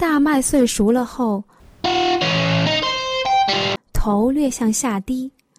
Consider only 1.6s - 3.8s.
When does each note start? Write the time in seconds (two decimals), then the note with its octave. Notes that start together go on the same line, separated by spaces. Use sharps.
1.85 F4 F#5
2.22 E3 C#4
2.67 D#4
2.83 C5
3.26 G5
3.49 G3 F4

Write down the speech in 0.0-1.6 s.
大麦穗熟了后